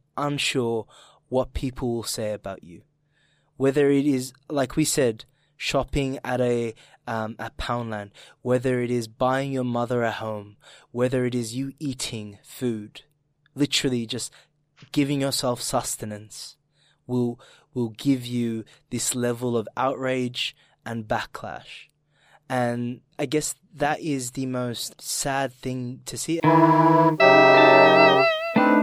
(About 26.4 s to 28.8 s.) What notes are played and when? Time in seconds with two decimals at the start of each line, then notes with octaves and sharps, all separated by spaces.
26.44 D#3 E3 E4
27.20 C#3 F#3 D#4 G4 E5
27.54 A#4 A5
28.56 A3 C4 D4 D#4 B4